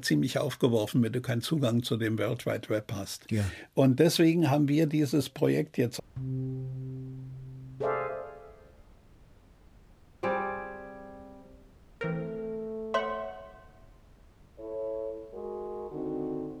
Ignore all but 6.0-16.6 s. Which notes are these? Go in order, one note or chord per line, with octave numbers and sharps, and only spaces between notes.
C3
G#4 A4 C5 D5 E5 F5
G3 C4 G#4 D5
E3 A3 C4 A#4
C#5 E5 F#5 C6
E4 A4 C#5
G#3 F#4 A#4
D3 D#3 C4 D#4 F#4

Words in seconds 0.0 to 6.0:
ziemlich aufgeworfen, wenn du keinen Zugang zu dem World Wide Web hast. Ja. Und deswegen haben wir dieses Projekt jetzt